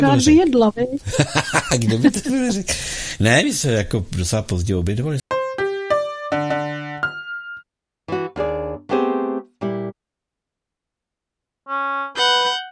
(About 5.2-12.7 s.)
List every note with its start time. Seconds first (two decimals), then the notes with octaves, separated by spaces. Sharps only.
5.31 C5
5.58 G4
5.90 D5
6.32 D3
6.50 D3
7.03 F6
8.08 E3 F#4
8.36 D#2 D4 G#4 D5
8.89 A3 B3 C4 G4 G#4 C5
9.61 A#2 G3 E4
11.68 C#4
12.17 B4 F#5 G6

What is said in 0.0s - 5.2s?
byl by jedla, kdo by to byl řekl? Ne, my se jako docela pozdě obědovali,